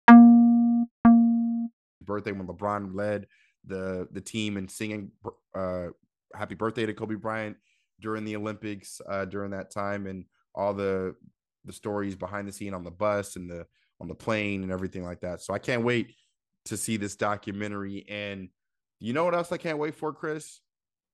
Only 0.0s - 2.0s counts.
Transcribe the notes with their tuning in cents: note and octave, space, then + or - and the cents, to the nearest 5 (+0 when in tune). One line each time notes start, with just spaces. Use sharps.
A#3 +20
A#3 -5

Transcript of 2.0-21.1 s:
birthday when LeBron led the the team and singing uh, happy birthday to Kobe Bryant during the Olympics uh, during that time and all the the stories behind the scene on the bus and the on the plane and everything like that. So I can't wait to see this documentary. And you know what else I can't wait for, Chris?